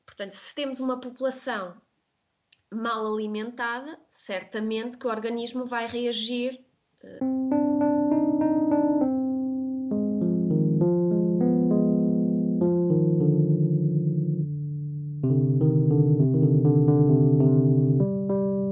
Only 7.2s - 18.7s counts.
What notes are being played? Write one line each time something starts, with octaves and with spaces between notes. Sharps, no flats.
C4
D4
D4
D#4
D#4
D4
C4
G#3
F3
D#3
F3
G#3
B3
G#3
F3
D#3
D3
C3
D3
D#3
D3
C3
D#3
D3
D3
D3
C3
C3
G3
G3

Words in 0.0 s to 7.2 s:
Portanto, se temos uma população mal alimentada, certamente que o organismo vai reagir